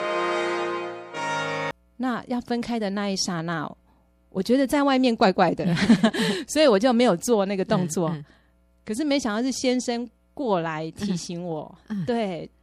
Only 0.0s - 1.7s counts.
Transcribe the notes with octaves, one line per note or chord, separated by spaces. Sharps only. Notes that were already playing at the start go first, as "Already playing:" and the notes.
Already playing: A#2 F3 G#3 D#4 D#5
G#2 D#3 C#4 A#4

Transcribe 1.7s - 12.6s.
那要分开的那一刹那，我觉得在外面怪怪的，嗯、 所以我就没有做那个动作。嗯嗯、可是没想到是先生过来提醒我，嗯、对。